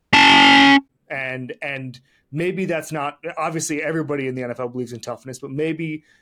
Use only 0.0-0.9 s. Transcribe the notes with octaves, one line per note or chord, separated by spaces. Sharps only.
C#4 A5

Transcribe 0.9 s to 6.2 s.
and and maybe that's not obviously everybody in the NFL believes in toughness, but maybe